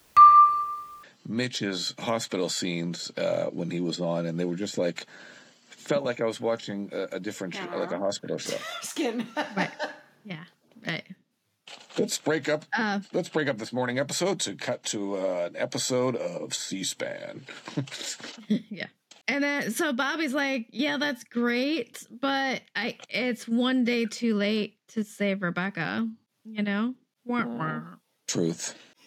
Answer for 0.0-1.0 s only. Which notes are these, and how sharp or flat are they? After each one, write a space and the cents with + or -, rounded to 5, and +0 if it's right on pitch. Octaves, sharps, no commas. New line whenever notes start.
D6 +15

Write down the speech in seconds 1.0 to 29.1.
Mitch's hospital scenes uh, when he was on, and they were just like felt like I was watching a, a different show, like a hospital show. Skin. Right. yeah. Right. Let's break up. Uh, let's break up this morning episode to cut to uh, an episode of C-SPAN. yeah. And then so Bobby's like, yeah, that's great, but I it's one day too late to save Rebecca. You know. Wah. Truth.